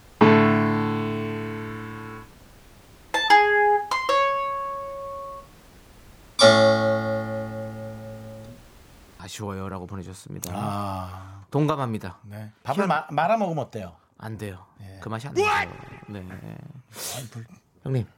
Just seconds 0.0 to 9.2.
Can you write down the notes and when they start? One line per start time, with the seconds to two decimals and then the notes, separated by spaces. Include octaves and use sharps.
0.21 A2 D3 A3
3.14 A5
3.30 G#4
3.91 C6
4.09 C#5
6.39 A2 C#4 C#6 D6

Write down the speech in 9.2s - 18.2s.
아쉬워요라고 보내주셨습니다. 아, 동감합니다. 네. 밥을 마- 말아 먹으면 어때요? 안 돼요. 예. 그 맛이 안 나요. 네. 형님,